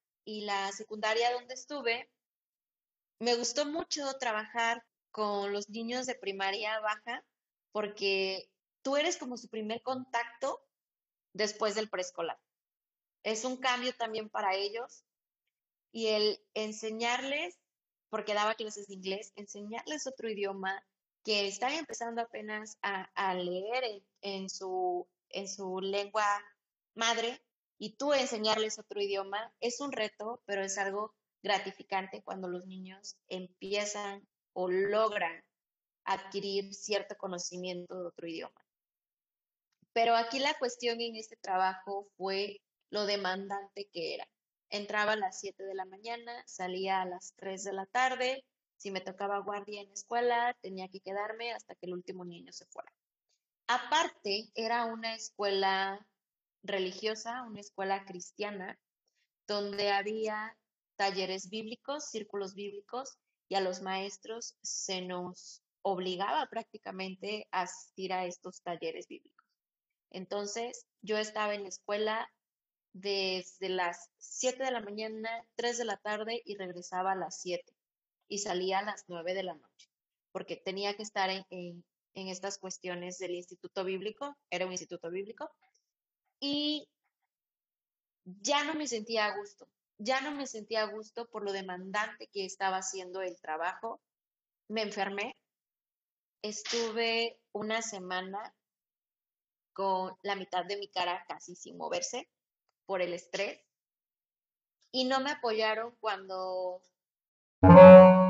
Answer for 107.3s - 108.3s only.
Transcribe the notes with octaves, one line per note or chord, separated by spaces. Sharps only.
F#2
F3
F#3